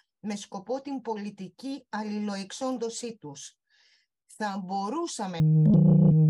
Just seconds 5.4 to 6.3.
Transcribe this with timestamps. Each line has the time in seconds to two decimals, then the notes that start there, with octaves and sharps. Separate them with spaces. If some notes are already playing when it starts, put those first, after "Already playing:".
Already playing: D#3
5.66 G#3
5.74 D#3 F#3